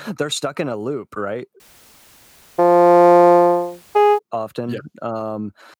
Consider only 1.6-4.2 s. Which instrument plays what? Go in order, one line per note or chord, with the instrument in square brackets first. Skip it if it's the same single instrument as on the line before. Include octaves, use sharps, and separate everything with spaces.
[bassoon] F3
G#4